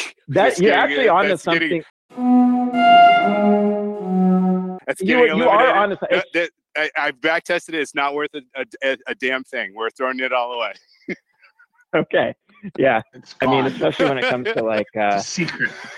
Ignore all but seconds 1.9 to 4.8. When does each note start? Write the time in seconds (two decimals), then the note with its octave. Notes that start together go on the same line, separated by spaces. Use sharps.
2.14 B3
2.75 F5
3.23 G#3
3.98 F#3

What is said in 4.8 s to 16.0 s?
That's You, getting you are eliminated. onto That- that- I, I've back tested it. It's not worth a, a, a damn thing. We're throwing it all away. okay. Yeah, It's I mean, especially when it comes to like, uh, It's a secret.